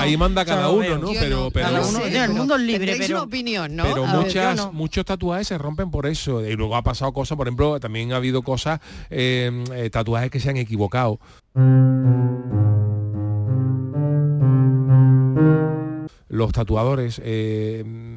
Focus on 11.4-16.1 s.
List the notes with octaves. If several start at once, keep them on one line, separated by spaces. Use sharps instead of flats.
C3
B2
G#2
G#2
C3
D3
C3
C3
D#3